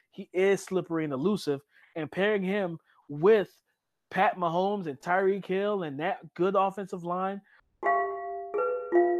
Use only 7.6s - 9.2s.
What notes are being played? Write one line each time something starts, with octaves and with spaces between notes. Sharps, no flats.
F#4 G4 F5
G#4 B4
F4 F5